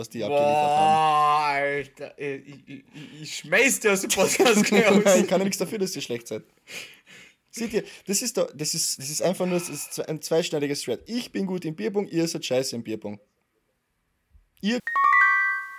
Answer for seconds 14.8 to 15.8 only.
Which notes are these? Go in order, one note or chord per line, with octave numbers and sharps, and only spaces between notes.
A#6
C#6
D6
B6
G6